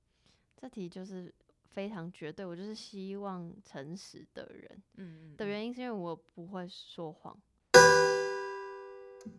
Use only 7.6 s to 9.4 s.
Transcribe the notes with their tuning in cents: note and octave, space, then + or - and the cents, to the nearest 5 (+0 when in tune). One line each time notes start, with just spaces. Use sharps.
G4 +0 B4 +0 G#5 -35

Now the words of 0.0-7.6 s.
这题就是非常绝对，我就是希望诚实的人。嗯嗯。的原因是因为我不会说谎，